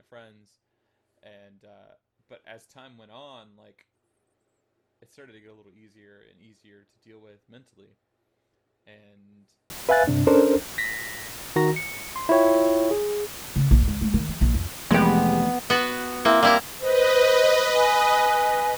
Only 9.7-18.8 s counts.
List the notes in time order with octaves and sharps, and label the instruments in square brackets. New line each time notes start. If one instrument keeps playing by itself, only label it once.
[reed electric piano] B4 E5 F5 G#5 F#6 A6
G2 C3 D4
C#4 D4 A4 A#4 C5
[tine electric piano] A#6 B6
D#3 F#4 A#5 A#6
C#7
C6
E4 F4 C#5 G5
G#4
[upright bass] C#3
A#1
C#2
G#3
D#3
F3
A#1
F2
[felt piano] F1 [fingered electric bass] E3 A3 [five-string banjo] G#3 G4 [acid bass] B3
[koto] B3 F#4
[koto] A#3 C4 [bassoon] E4
[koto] G3 E4 A#5 [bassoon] A#3
[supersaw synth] B4 D#5 [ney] C5
[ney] G#5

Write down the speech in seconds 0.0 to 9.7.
friends, and uh, but as time went on, like it started to get a little easier and easier to deal with mentally, and